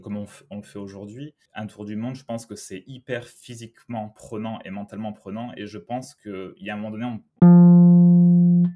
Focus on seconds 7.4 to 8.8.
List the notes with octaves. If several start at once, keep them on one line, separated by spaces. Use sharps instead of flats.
F3